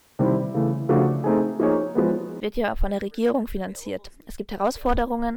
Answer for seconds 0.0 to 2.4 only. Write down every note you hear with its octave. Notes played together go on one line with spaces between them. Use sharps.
C3 D#3 G3 C4 E4
C#3 E3 A3
C#3 F3 A3 D4 F#4
A3 C4 D#4 G#4
F3 A#3 D#4 G#4 C#5
F3 G#3 B3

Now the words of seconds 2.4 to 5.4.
wird ja von der Regierung finanziert. Es gibt Herausforderungen